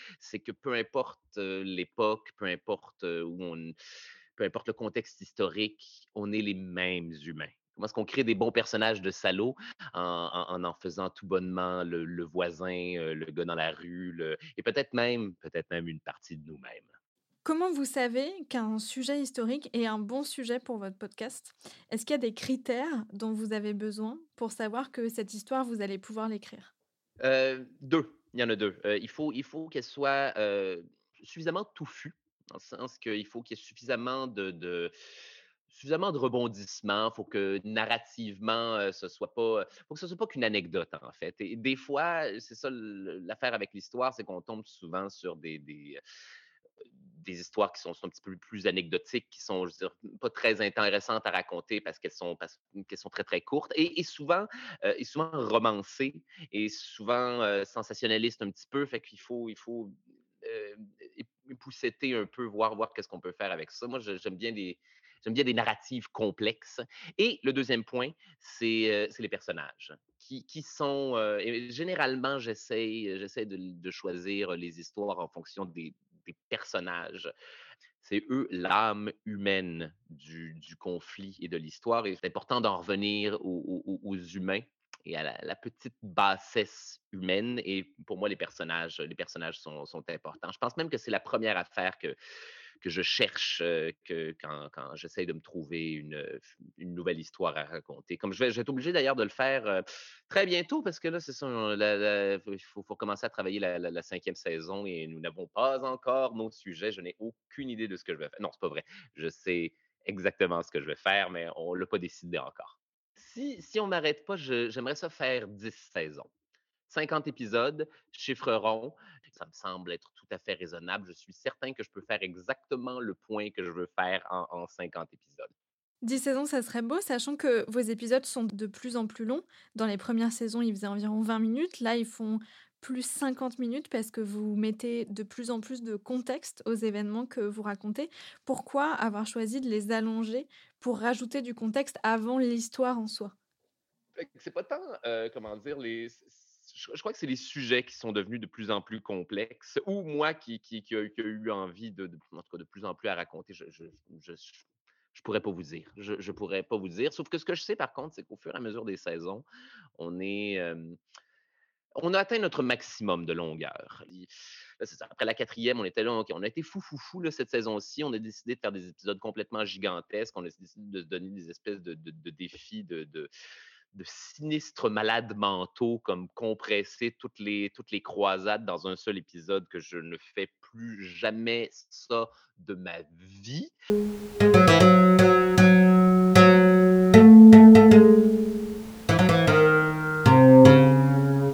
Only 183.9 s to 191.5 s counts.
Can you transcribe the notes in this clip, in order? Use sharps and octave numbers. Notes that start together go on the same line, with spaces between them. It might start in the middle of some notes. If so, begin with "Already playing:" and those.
Already playing: G#3
G#3
F#3
E3
F#3
F#3
F#3
F#3
A3
A3
A3
G#3
E3
F#3
E3
D#3
C3
C#3